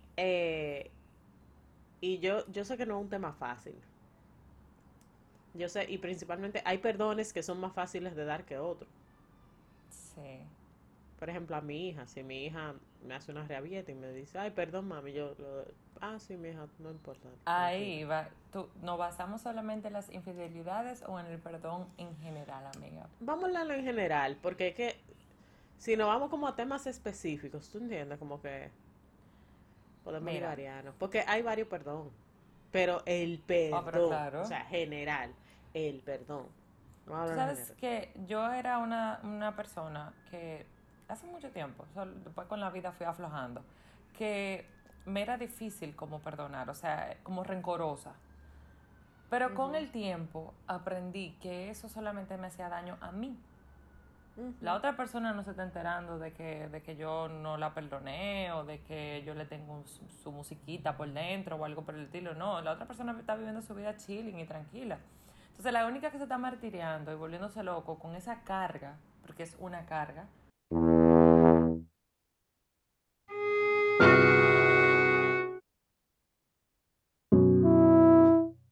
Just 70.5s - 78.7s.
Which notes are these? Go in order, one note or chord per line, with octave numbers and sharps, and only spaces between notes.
E2
G#4
G1 C2 F4 F#4 B4 F6
F#2 B2
E4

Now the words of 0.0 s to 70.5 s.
eh, y yo, yo sé que no es un tema fácil. Yo sé, y principalmente hay perdones que son más fáciles de dar que otros. Sí. Por ejemplo, a mi hija, si mi hija me hace una rabieta y me dice, ay, perdón, mami, yo, lo- ah, sí, mi hija, no importa. Ahí va. ¿Tú, ¿Nos basamos solamente en las infidelidades o en el perdón en general, amiga? Vamos a hablarlo en general, porque es que si nos vamos como a temas específicos, ¿tú entiendes? Como que podemos ir Mira. variando. Porque hay varios perdón, pero el perdón, Ah, pero claro. o sea, general, el perdón. Tú sabes general. que yo era una, una persona que hace mucho tiempo, después con la vida fui aflojando, que me era difícil como perdonar, o sea, como rencorosa. Pero con el tiempo aprendí que eso solamente me hacía daño a mí. La otra persona no se está enterando de que, de que yo no la perdoné o de que yo le tengo su, su musiquita por dentro o algo por el estilo. No, la otra persona está viviendo su vida chilling y tranquila. Entonces la única que se está martiriando y volviéndose loco con esa carga, porque es una carga,